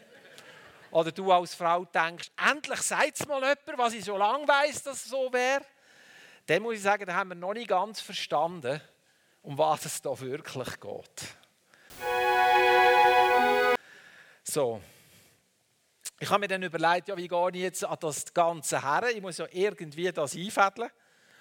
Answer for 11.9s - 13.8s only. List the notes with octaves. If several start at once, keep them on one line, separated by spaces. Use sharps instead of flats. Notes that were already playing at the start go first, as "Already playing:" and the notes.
F#4 B4 G#5
B3 G#4 B4 F#5